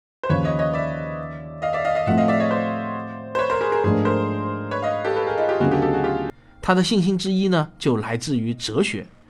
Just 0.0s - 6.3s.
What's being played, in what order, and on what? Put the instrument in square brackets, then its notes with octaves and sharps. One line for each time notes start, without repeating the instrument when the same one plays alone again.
[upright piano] C5
[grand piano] D#2 C#3 F3 [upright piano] B4 C#5
[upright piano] C#5 D#5
C#5 D#5
D5 E5
D#5 F5
D5 E5
D#5 F5
D#5 F5
[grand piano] A2 F3 A3 C4 F4 [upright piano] E5 F#5
[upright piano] D#5 F5
D5 E5
C#5 D#5
C5 D5
C5
B4 C#5
A#4 C5
G#4 A#4
G#4 A#4
[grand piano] G#2 F3 A3 D4 [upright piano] G#4 A#4
[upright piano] A#4 C5
B4 C#5
D#5 F5
G4 A4
A4 B4
G#4 A#4
D#4 F4
F4 G4
[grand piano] D2 C#3 F#3 B3 D#4 [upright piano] F#4 G#4
[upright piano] G4 A4
G4 A4
F#4 G#4
F4 G4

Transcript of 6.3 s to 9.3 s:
他的信心之一呢，就来自于哲学，